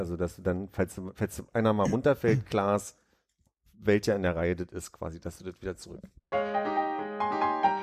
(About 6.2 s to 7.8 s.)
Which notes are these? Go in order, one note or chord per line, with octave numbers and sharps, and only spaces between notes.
G#3 C#5 F5
D#5 G5
D#4 G4
D#5 G5
G#3
G#5 C6
D#4 G4
G#5 C6
G3 G5 A#5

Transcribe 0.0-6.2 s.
Also, dass du dann, falls, falls einer mal runterfällt, klar ist, welcher in der Reihe das ist, quasi, dass du das wieder zurück.